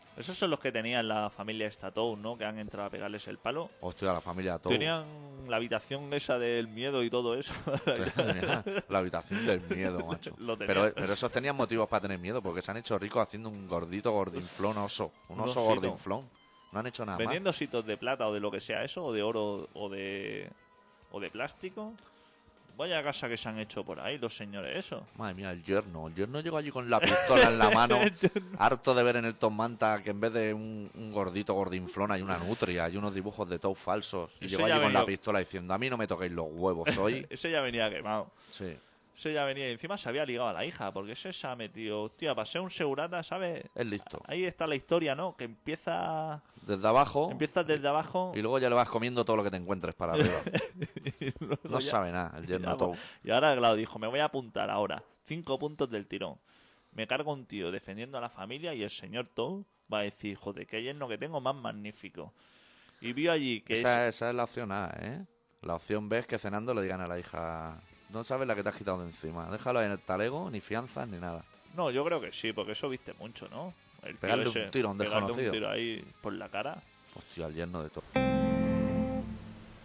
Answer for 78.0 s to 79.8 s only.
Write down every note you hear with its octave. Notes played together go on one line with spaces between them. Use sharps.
C2 G#2 F3 A3 C4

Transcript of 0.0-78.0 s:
Esos son los que tenían la familia Statou, ¿no? Que han entrado a pegarles el palo. Hostia, la familia todo. Tenían la habitación esa del miedo y todo eso. la habitación del miedo, macho. Lo. Pero, pero esos tenían motivos para tener miedo, porque se han hecho ricos haciendo un gordito gordinflón oso. Un oso gordinflón. No han hecho nada Vendiendo sitos de plata o de lo que sea eso, o de oro o de o de plástico. Vaya casa que se han hecho por ahí los señores eso. Madre mía, el yerno. El yerno llegó allí con la pistola en la mano, harto de ver en el Tom Manta que en vez de un, un gordito gordinflón hay una nutria, hay unos dibujos de Tou falsos. Y llegó allí con la pistola diciendo, a mí no me toquéis los huevos hoy. Ese ya venía quemado. sí, Ese ya venía y encima se había ligado a la hija, porque ese se ha metido, hostia, para ser un segurata, ¿sabes? es listo. Ahí está la historia, ¿no? Que empieza Desde abajo empiezas desde abajo y luego ya le vas comiendo todo lo que te encuentres para arriba. No ya- sabe nada el yerno pues, Y ahora, claro, dijo, me voy a apuntar ahora. Cinco puntos del tirón. Me cargo un tío defendiendo a la familia y el señor Tou va a decir, joder, qué yerno que tengo más magnífico. Y vio allí que Esa, es- esa es la opción A, ¿eh? La opción B es que cenando le digan a la hija, no sabes la que te has quitado de encima, déjalo ahí en el talego, ni fianzas ni nada. No, yo creo que sí, porque eso viste mucho, ¿no? El Pegarle un tiro a un desconocido. tiro ahí por la cara. Hostia, el yerno de todo.